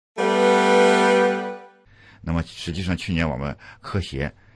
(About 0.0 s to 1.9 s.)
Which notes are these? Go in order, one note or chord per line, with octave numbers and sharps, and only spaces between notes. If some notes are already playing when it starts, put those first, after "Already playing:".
G3 A3 B3 B4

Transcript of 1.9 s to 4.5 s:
那么实际上去年我们科协